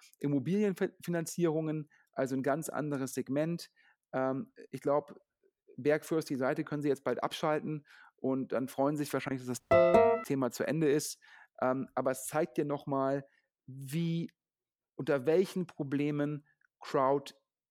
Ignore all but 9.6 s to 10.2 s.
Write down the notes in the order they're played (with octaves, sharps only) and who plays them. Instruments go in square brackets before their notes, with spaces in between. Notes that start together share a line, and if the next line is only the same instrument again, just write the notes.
[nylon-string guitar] F3 [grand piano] E5
[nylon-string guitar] A#3 [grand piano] E5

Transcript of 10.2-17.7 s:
Thema zu Ende ist. Ähm, aber es zeigt dir nochmal, wie, unter welchen Problemen Crowd